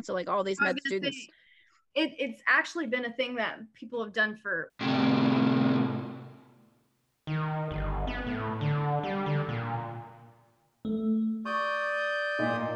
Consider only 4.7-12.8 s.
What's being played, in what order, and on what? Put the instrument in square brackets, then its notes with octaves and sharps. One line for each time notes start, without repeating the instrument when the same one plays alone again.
[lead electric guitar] A2 C3
[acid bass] D#3
G1
B3
A2
D3
G3
D3
A#2
[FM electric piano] A3
[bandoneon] D5 D#6 G6 [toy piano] C#6
[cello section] A#2 [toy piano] D#4 D#5